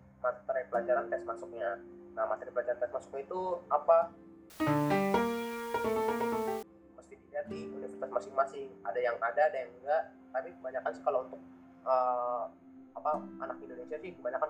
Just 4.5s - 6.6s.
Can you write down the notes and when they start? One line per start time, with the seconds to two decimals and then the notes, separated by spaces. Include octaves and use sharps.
4.60 D#4
4.66 D3 D4
4.90 G3 G4
5.14 A#3 A#4
5.74 A#4
5.84 A3 A4
5.96 A3 A4
6.08 A#3 A#4
6.20 A#3 A#4
6.32 A3 A4
6.47 G4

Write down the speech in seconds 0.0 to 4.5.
materi pelajaran tes masuknya. Nah materi pelajaran tes masuknya itu apa?